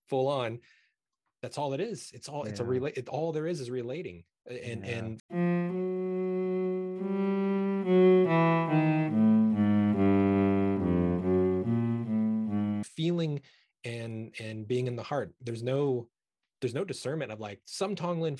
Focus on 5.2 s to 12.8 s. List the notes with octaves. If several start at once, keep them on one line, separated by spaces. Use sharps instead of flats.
F3
F#3
G3
F#3
E3
D#3
A2
G#2
G2
F2
F#2
A#2
A2
G#2